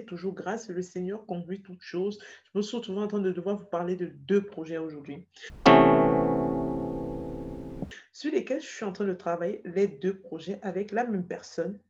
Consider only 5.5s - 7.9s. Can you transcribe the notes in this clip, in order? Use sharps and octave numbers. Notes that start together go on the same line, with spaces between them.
C3 E3 A3 B3 C#4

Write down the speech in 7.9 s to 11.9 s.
sur lesquels je suis en train de travailler les deux projets avec la même personne,